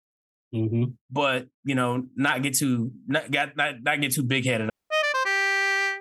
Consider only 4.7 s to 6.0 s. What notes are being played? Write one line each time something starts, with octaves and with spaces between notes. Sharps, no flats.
D#5
D5
C5
G4